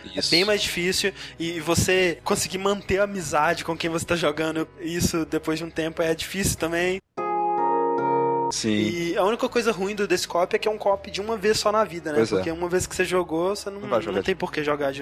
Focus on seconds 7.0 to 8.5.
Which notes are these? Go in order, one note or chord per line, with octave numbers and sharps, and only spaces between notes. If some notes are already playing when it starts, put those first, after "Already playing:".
F3 G#4
C#4 A#4
C#3 A#4